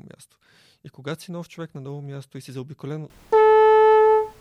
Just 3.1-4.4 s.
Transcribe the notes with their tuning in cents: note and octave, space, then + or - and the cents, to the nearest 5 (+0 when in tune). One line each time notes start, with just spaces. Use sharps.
A4 -20